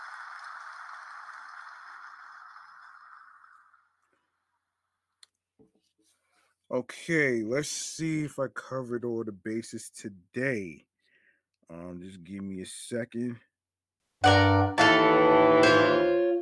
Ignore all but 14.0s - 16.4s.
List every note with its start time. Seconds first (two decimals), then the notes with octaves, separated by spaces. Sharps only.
14.24 G2 A#4 D5 F#5
14.78 D#2 A2 E3 A4 F5 A5
15.63 F4 C5 C#5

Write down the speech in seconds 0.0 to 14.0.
Okay, let's see if I covered all the bases today. Um, just give me a second.